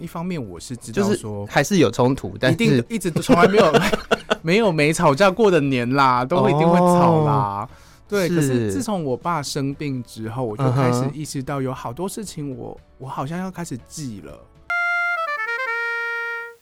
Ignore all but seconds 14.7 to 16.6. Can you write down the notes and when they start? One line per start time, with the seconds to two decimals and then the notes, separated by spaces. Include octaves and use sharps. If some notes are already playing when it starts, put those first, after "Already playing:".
Already playing: F5
15.17 E5
15.27 D5
15.38 A4
15.47 A#4
15.58 C5
15.67 A#4